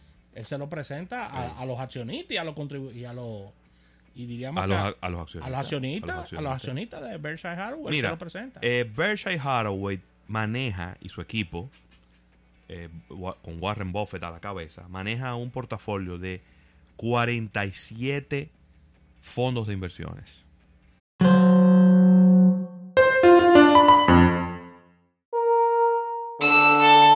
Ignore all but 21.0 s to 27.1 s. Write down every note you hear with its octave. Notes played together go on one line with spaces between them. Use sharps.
F#3 C5
C5
F4
F4
D4
B5
B5
F2
A#4
D3 E6
A4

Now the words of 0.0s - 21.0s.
Él se lo presenta a, a los accionistas y a los contribu y a los y diríamos A los, a los accionistas. a los accionistas, a los accionistas de Berkshire Hathaway él se Mira, lo presenta. eh, Berkshire Hathaway maneja y su equipo, eh, con Warren Buffett a la cabeza, maneja un portafolio de 47 fondos de inversiones